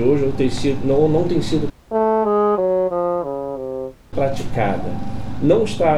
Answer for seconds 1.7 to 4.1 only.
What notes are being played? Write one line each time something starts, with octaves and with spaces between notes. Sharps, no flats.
A3
G#3
F#3
F3
C#3
C3